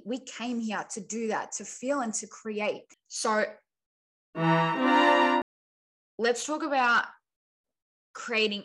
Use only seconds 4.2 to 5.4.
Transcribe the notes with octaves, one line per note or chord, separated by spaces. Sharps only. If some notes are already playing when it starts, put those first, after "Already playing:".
E3 A#5
C4 D4 F4 D5 A#5 B5